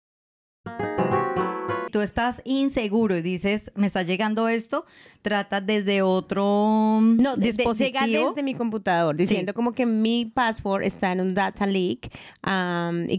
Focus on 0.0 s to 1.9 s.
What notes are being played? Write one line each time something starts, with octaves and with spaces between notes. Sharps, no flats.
A#3
D#4 G#4
C3 E3 F#3 G#3
C4 F#4 G4 C#5
F#3 A3 B3 E4
F4 B4 C#5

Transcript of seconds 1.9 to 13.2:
tú estás inseguro y dices, me está llegando esto, trata desde otro No, de- de- dispositivo. llega desde mi computador diciendo como que mi password está en un data leak y